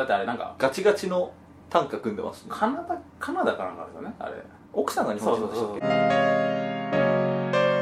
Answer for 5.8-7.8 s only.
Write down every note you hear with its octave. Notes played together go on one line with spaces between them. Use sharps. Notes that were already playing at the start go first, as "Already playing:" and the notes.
Already playing: C3 E3 G#3 C#4 D#5 F5
D#5 F5
C#5 D#5
C#3 F#3 A#3 C#4 C#5 D#5
C5 D5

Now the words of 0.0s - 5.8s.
だってあれなんかガチガチの単価組んでますね。カナダカナダかなんかですよね。あれ。奥さんが日本人でしたっけ？